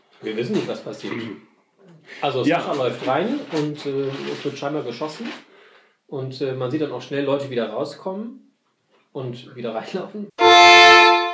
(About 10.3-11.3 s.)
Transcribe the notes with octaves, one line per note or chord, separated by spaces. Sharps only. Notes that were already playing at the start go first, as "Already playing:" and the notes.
F4 A4